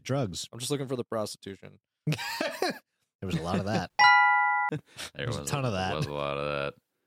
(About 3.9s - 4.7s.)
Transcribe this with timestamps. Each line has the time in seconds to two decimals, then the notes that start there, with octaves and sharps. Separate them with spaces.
3.99 G#5 B5 F6 B6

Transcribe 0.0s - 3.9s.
Drugs. I'm just looking for the prostitution. there was a lot of that.